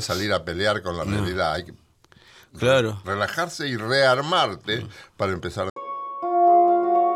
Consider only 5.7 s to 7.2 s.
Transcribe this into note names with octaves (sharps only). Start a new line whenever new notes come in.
C#5
F4
G#3
F5
F#4
C#5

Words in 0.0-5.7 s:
es salir a pelear con la realidad. Hay que Claro. relajarse y rearmarte para empezar